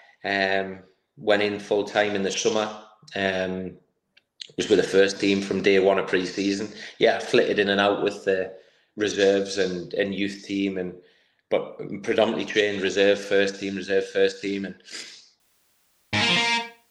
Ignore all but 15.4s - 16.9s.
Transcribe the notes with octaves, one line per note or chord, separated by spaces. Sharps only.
G#2
A#3
F3
A#3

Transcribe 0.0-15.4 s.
um, went in full time in the summer. Um, was with the first team from day one of pre-season. Yeah, I flitted in and out with the reserves and, and youth team, and but predominantly trained reserve first team, reserve first team, and